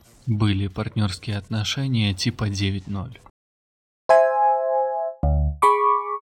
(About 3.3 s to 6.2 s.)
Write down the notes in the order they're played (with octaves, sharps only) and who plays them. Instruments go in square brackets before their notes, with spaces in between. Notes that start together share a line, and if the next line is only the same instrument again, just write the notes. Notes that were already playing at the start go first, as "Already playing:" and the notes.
[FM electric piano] C5 E5 G#5
D2
G#4 B5 C#6 D6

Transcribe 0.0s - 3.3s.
были партнерские отношения типа 9.0.